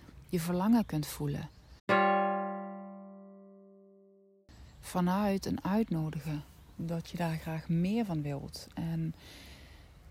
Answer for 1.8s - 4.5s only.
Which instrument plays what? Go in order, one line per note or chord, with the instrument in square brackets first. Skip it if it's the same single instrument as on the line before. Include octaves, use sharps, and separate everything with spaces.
[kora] G3 F4 C#5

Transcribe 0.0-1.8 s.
je verlangen kunt voelen